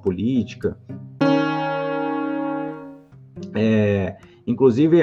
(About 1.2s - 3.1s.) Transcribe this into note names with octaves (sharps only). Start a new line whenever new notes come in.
D#3 C#4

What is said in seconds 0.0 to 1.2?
política,